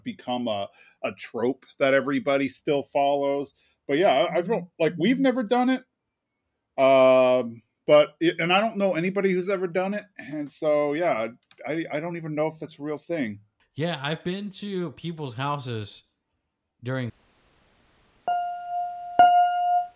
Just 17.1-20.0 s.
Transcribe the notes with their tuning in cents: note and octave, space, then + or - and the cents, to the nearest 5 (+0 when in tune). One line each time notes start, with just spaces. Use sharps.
F5 +20
F5 +30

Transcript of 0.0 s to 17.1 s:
become a, a trope that everybody still follows but yeah i, I don't like we've never done it um but it, and i don't know anybody who's ever done it and so yeah i i don't even know if it's a real thing yeah i've been to people's houses during